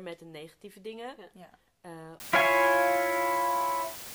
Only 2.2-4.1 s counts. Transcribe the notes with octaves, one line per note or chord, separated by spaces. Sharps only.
E4 F4 C#5 F5 G#5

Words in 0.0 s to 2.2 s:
met de negatieve dingen. Ja. eh,